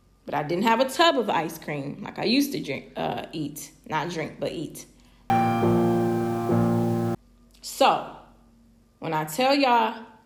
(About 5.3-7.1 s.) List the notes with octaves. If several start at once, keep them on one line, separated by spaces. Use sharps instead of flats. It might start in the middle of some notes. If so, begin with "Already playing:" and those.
Already playing: A#2 F3 G5
A#2 F3
A#2 F3